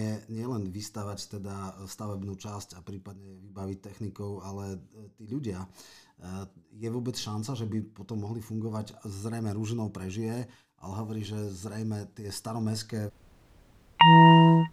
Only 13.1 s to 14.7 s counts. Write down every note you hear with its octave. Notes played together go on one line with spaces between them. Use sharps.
E3 A#5